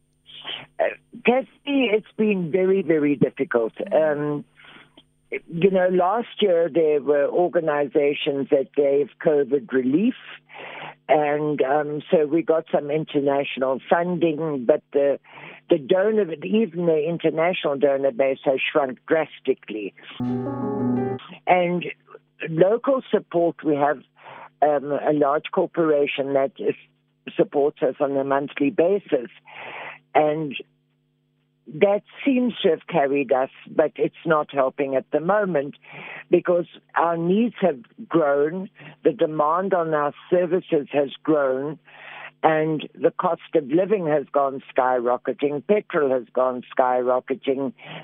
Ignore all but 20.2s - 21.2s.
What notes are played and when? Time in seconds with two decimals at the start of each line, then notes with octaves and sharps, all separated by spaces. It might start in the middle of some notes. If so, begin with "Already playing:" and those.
Already playing: B2
20.29 G4
20.46 C#4
20.62 G#3
20.79 B2
20.96 G4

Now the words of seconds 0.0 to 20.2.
uh, it's been very, very difficult. Mm-hmm. Um, you know, last year there were organizations that gave COVID relief. And um, so we got some international funding, but the the donor, even the international donor base has shrunk drastically.